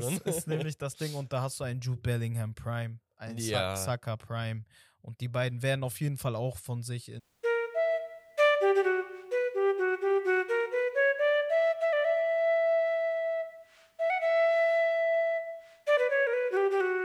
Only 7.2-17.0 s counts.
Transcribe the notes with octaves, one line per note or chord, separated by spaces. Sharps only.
A#4
E5
D5
G4
G4
F#4
B4
G4
F#4
G4
F#4
A#4
B4
C#5
D5
E5
E5
D5
E5
E5
F#5
E5
D5
B4
C#5
A#4
B4
F#4
G4
G4
F#4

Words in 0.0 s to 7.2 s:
schon. ist nämlich das Ding. Und da hast du einen Jude Bellingham Prime, einen Ja. ja. Saka Prime. Und die beiden werden auf jeden Fall auch von sich in